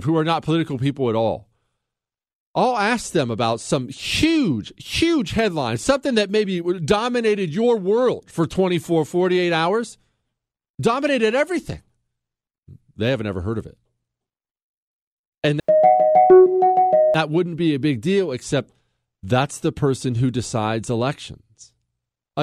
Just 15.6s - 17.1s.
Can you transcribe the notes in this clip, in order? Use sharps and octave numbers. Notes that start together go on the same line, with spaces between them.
D#5
F#5
D#5
F#5
F#4
F#4
F#5
F#5
D#5